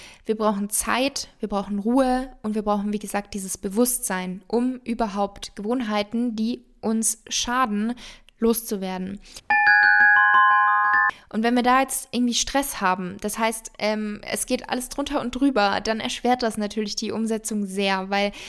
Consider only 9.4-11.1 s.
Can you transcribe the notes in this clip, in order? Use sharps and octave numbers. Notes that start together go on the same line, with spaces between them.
G#5 A6
F#6 G#6
F#6 G6
G#5 G#6
C6
C6
G#5
D#6
C#6 G#6
A6